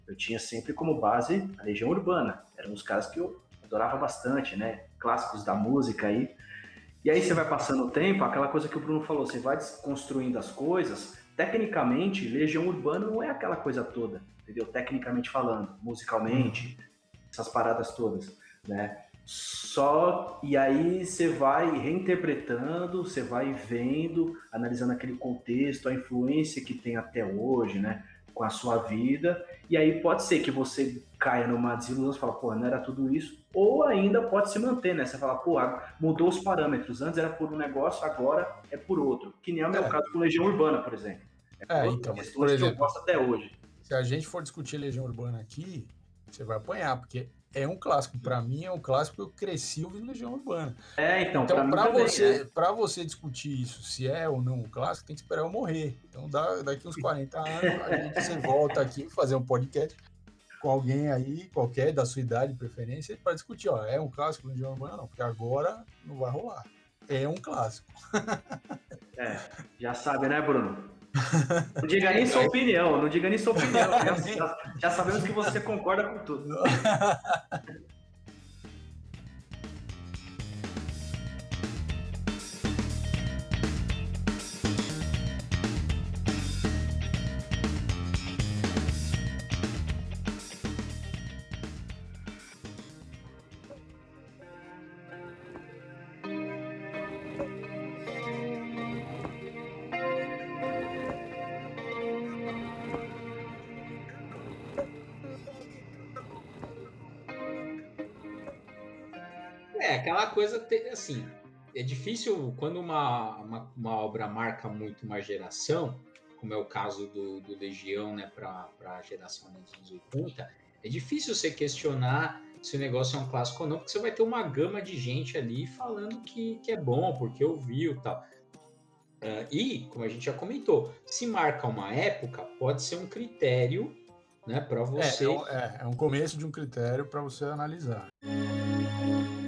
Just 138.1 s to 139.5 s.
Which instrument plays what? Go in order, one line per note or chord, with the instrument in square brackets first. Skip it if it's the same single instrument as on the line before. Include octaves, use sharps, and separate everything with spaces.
[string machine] G#2 C#4 A6